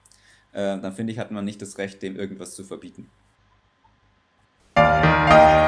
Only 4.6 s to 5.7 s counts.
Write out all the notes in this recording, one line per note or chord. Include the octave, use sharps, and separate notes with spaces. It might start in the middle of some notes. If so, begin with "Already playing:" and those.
D#2 D5 F5
D#3
F5
D#2 D#5 G5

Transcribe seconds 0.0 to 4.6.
äh, dann finde ich, hat man nicht das Recht, dem irgendwas zu verbieten.